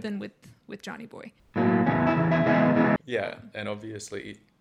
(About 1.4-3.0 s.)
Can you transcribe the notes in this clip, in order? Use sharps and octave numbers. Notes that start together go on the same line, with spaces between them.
A2 F#3 A#3
E2 C#3 E3 C#4
E4
E2 C#3 E3
E4
C#3 E3 G#3 B3 E4
C#3 E3 G#3 B3